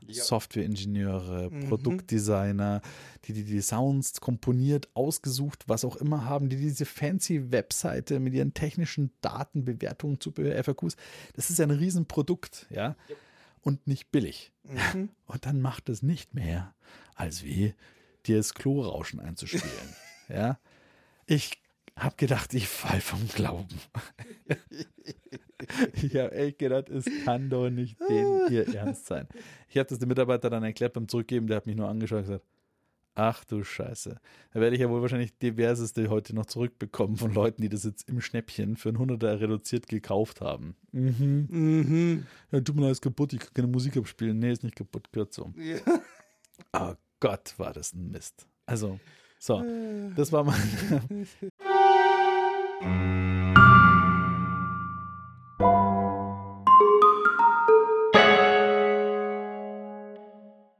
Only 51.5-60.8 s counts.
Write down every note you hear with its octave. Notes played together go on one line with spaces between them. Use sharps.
F#4 G4 F#5 G5 A#5
F#2
B2 F3 G3 D6 F6
G2 B4 F5 B5
C6
G#4
D#6
F6
A#5
A4
G#3 G#4 C#5 D5 E5 F#5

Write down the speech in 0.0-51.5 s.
Ja. Softwareingenieure, mhm. Produktdesigner, die, die die Sounds komponiert, ausgesucht, was auch immer haben, die diese fancy Webseite mit ihren technischen Daten, Bewertungen, Zubehör, FAQs. Das ist ja ein Riesenprodukt, ja. ja. Und nicht billig. Mhm. Und dann macht es nicht mehr, als wie dir das Klorauschen einzuspielen. ja. Ich hab gedacht, ich fall vom Glauben. ich habe echt gedacht, es kann doch nicht den ihr Ernst sein. Ich habe das dem Mitarbeiter dann erklärt beim Zurückgeben, der hat mich nur angeschaut und gesagt, Ach du Scheiße. Da werde ich ja wohl wahrscheinlich diverseste heute noch zurückbekommen von Leuten, die das jetzt im Schnäppchen für ein Hunderter reduziert gekauft haben. Mhm. Mhm. Ja, tut mir leid, ist kaputt, ich kann keine Musik abspielen. Nee, ist nicht kaputt, gehört so. Ja. Oh Gott, war das ein Mist. Also, so, das war mein,